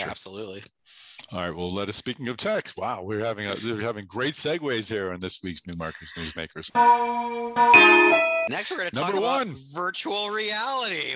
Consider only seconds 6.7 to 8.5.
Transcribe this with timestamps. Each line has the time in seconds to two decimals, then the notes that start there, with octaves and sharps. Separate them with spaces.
6.75 A#3
7.56 A#3
7.74 G#3 D#4 F4 D#7
8.12 E5